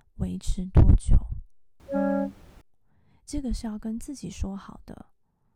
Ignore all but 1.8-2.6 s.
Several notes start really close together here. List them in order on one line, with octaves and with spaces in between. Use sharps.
C#5 C#4 G3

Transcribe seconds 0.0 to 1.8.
维持多久？